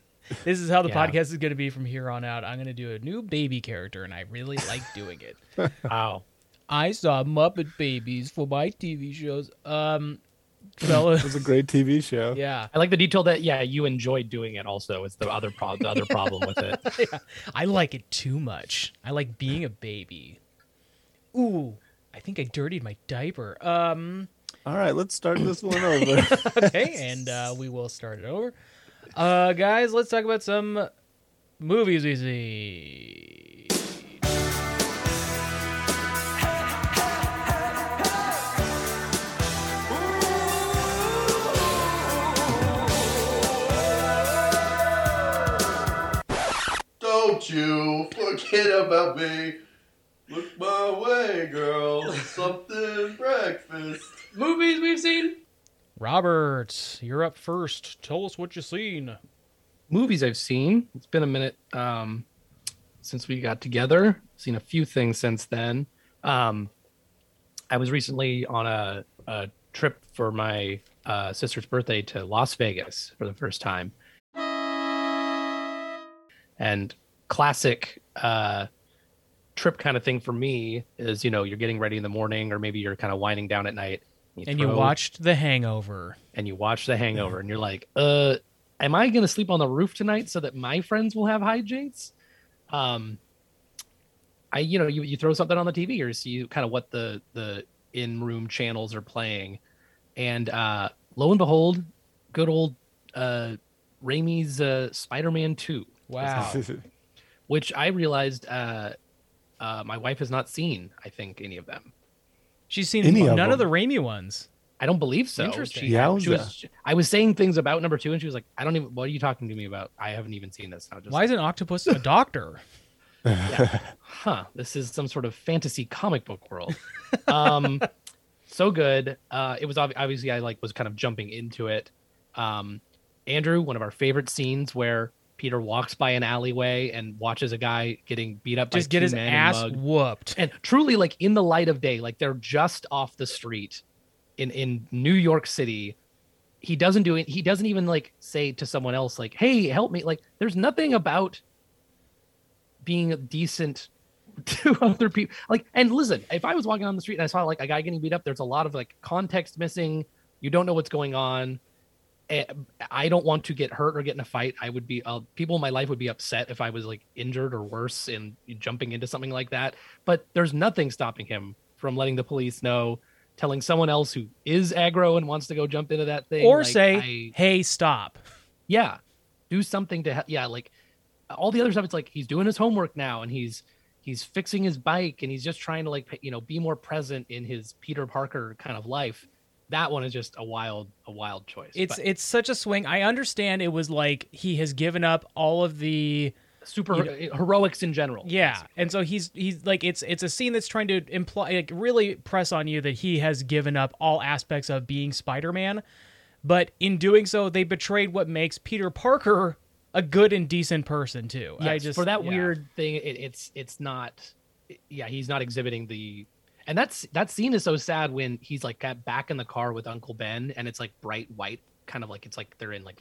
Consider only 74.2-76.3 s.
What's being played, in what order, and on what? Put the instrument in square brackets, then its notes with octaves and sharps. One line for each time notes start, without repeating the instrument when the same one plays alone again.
[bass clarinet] C#4 [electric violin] E4 D#5 [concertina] E5